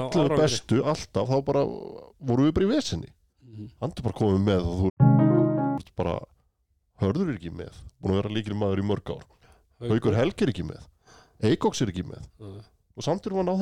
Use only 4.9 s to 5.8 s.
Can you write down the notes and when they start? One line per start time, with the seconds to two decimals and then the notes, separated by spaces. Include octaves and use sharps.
5.00 C3 D#3 G#3 C#4
5.19 D#4
5.30 F4
5.38 D#4
5.57 C#4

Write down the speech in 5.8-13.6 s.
ert bara hörður er ekki með, búin að vera líkil maður í mörg ár. Haukur. Helgi er ekki með. Eikoks er ekki með. Já. og samt erum við að ná